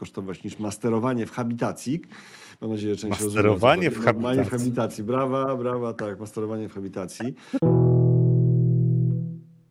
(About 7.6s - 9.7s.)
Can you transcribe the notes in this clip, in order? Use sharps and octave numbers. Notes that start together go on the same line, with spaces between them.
B2 E3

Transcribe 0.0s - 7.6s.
kosztować niż masterowanie w habitacji, Mam nadzieję, że część Masterowanie rozumie, w Normalnie w habitacji. habitacji. Brawa, brawa, tak, masterowanie w habitacji.